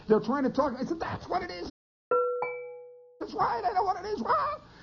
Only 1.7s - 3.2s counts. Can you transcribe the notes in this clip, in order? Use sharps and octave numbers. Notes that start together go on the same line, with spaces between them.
B4
G#5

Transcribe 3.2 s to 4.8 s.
It's right. I know what it is. What?"